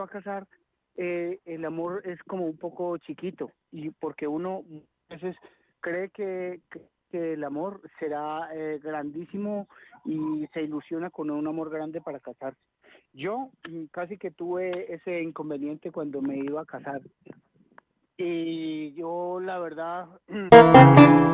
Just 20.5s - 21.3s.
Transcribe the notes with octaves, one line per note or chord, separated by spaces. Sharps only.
E3 A#3
C#3 C4
E3 D4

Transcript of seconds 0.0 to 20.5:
a casar el amor es como un poco chiquito y porque uno a veces cree que que el amor será eh, grandísimo y se ilusiona con un amor grande para casarse. Yo mm, casi que tuve ese inconveniente cuando me iba a casar. Y yo la verdad,